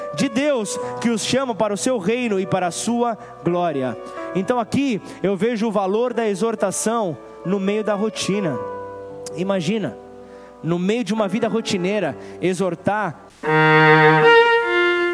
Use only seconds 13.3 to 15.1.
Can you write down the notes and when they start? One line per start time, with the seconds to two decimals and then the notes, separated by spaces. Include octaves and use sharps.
13.46 D#3
14.24 A#4
14.63 F4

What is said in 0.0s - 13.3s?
de Deus, que os chama para o seu reino e para a sua glória. Então aqui eu vejo o valor da exortação no meio da rotina. Imagina, no meio de uma vida rotineira, exortar